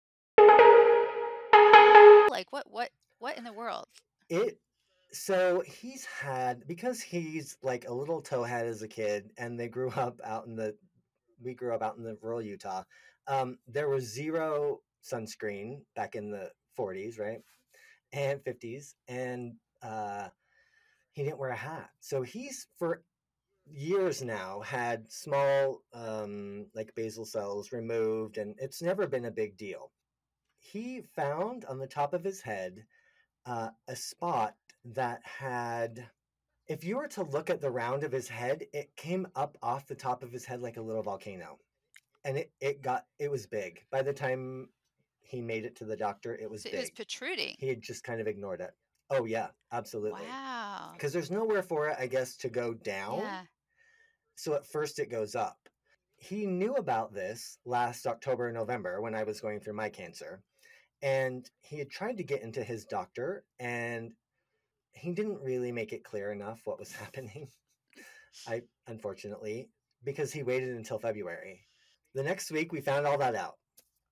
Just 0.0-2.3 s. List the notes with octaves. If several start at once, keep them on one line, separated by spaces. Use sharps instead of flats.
G#4
G#4
A#4
G#4
G#4
G#4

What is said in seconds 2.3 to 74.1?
Like what? What? What in the world? it so he's had because he's like a little towhead as a kid and they grew up out in the we grew up out in the rural utah um, there was zero sunscreen back in the 40s right? And 50s and uh, he didn't wear a hat. So he's for years now had small um, like basal cells removed and it's never been a big deal. He found on the top of his head uh, a spot that had if you were to look at the round of his head it came up off the top of his head like a little volcano and it, it got it was big by the time he made it to the doctor it was So big it was protruding. he had just kind of ignored it oh yeah absolutely Wow. because there's nowhere for it i guess to go down Yeah. so at first it goes up. He knew about this last October, November when I was going through my cancer. And he had tried to get into his doctor and he didn't really make it clear enough what was happening. I unfortunately, because he waited until February. The next week we found all that out.